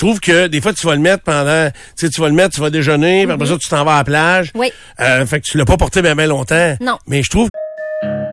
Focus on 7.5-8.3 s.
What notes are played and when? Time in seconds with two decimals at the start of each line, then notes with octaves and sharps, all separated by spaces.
7.54 D#5 E5
7.78 D#5 A6
8.02 C#2 G#2